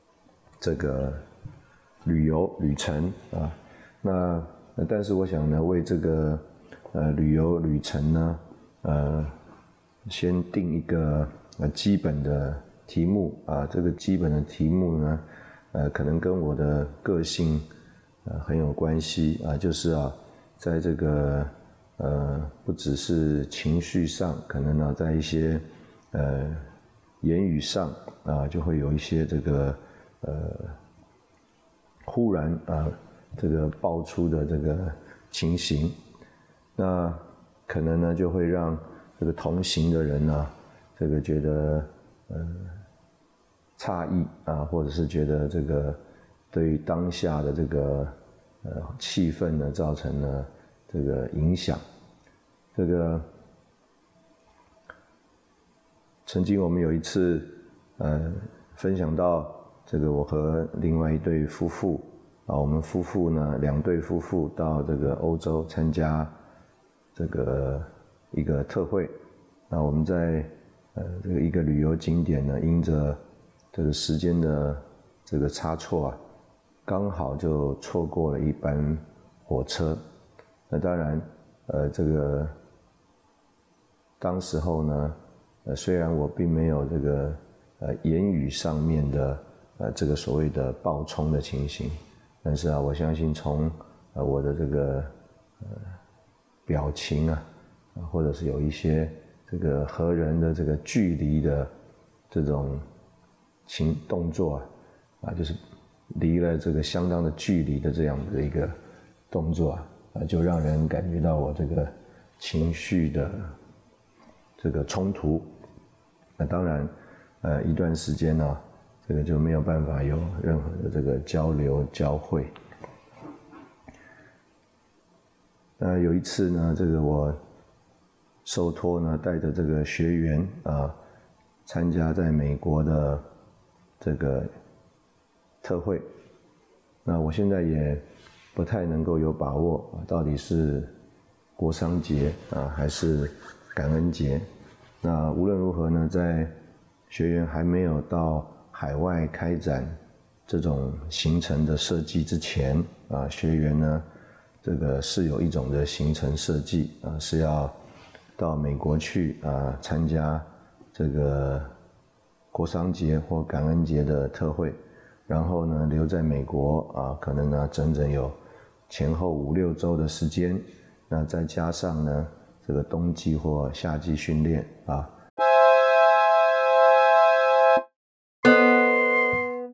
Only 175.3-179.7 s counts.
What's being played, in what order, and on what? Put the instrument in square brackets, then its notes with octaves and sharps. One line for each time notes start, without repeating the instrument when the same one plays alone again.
[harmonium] C5 E5 G#5
[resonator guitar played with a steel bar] B3 [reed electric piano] A4 C5 D#5 [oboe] C6